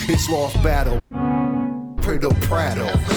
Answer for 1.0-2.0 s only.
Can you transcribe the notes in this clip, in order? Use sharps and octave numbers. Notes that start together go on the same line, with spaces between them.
D2 C3 B3 C#4